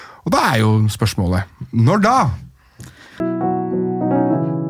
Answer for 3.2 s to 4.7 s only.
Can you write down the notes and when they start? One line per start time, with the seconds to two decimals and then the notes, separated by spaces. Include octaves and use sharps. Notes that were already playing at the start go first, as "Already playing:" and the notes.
Already playing: B2 F#3 E4
3.41 B2 F#3 F#4
3.71 B2 F#3
4.01 B2 F#3 D#4
4.11 C#4
4.15 D#4
4.30 C#3 E3 E4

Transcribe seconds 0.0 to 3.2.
Og da er jo spørsmålet når da?